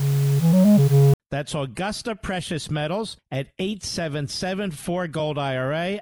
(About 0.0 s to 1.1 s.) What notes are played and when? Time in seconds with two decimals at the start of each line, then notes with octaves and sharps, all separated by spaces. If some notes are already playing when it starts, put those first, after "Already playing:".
Already playing: C#3
0.41 E3
0.53 F#3
0.65 G#3
0.78 C#3
0.89 C#3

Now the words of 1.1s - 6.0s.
That's Augusta Precious Metals at 877 4 Gold IRA.